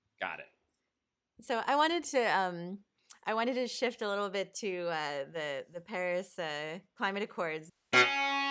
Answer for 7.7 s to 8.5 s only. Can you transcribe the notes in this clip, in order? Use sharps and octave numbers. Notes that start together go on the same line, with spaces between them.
B2 C#4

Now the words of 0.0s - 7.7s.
Got it. So I wanted to um, I wanted to shift a little bit to uh, the the Paris uh, climate accords